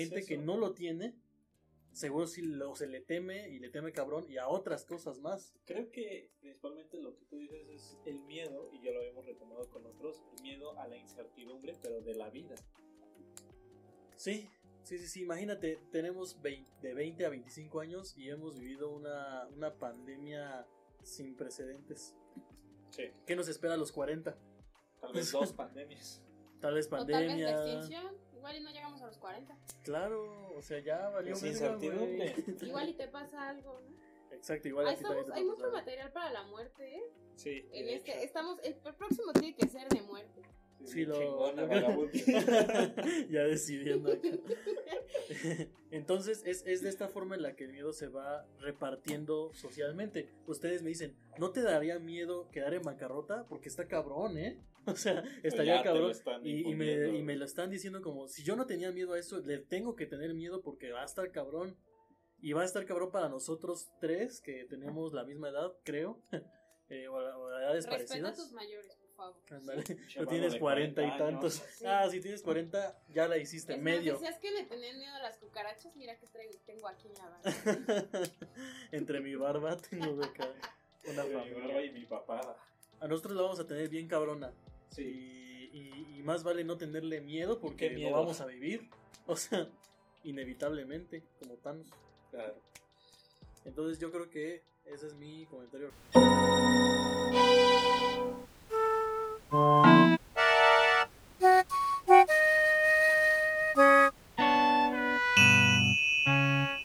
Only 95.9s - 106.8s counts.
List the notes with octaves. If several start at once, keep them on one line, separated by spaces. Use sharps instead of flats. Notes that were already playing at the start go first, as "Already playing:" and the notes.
F#1 B3 A#5 A#6
B4 G5 B5
A4
D3 C6
F3 A#3 B3 E4
A#4 D5 E5 F#5 A5
F#4
C#6
F#4 G5
D#5
C#4 D#6
B3 D4 C#5 A5
B4
G2 B2 D#7 E7 F#7
C#3 C#4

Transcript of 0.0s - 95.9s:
gente que no lo tiene, seguro lo, se le teme y le teme cabrón y a otras cosas más. Creo que principalmente lo que tú dices es el miedo, y ya lo habíamos retomado con otros, el miedo a la incertidumbre, pero de la vida. Sí, sí, sí, sí. Imagínate, tenemos de 20 a 25 años y hemos vivido una, una pandemia sin precedentes. Sí. ¿Qué nos espera a los 40? Tal vez dos pandemias. Tal vez O tal vez la pandemia. extinción. Igual y no llegamos a los 40. claro, o sea, ya valió incertidumbre. Igual y te pasa algo, ¿no? Exacto, igual Ahí estamos, hay mucho material para la muerte, ¿eh? Sí. En este, estamos, el, el próximo tiene que ser de muerte. Sí, lo- Chingona, ya decidiendo acá. Entonces, es, es de esta forma en la que el miedo se va repartiendo socialmente. Ustedes me dicen, ¿no te daría miedo quedar en bancarrota? Porque está cabrón, ¿eh? O sea, estaría Ya cabrón. Y, y me, imponiendo. y me lo están diciendo como, si yo no tenía miedo a eso, le tengo que tener miedo porque va a estar cabrón. Y va a estar cabrón para nosotros tres, que tenemos la misma edad, creo. eh, o, o edades Respeta a parecidas. tus mayores, por favor. Vago tienes cuarenta y 40 tantos. Sí. Ah, si tienes 40, ya la hiciste, Es medio. Más, decías que le tenían miedo a las cucarachas, mira que traigo, tengo aquí en la barra. Entre mi barba tengo de acá una Mi familia. barba y mi papada. A nosotros la vamos a tener bien cabrona. Sí. Y, y- y más vale no tenerle miedo porque miedo. vamos a vivir. O sea, inevitablemente, como Thanos. Claro. Entonces yo creo que ese es mi comentario